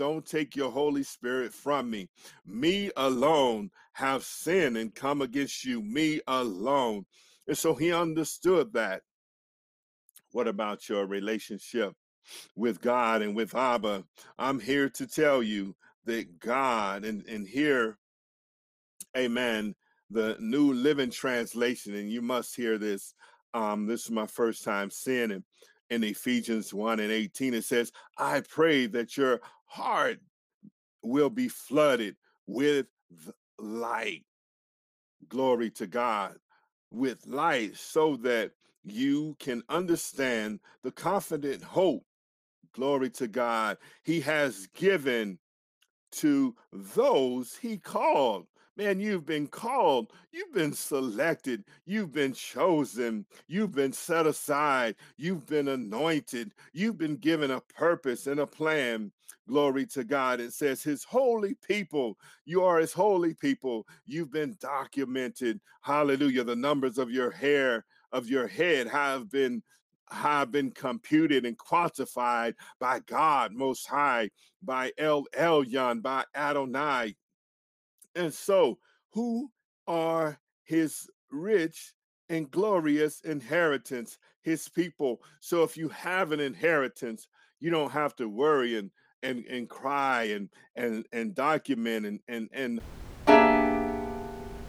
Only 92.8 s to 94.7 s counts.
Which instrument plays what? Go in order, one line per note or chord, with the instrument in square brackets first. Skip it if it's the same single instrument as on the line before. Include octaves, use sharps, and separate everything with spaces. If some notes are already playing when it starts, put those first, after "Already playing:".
[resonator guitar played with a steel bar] A#3 B3 D4 G4 G#4 E5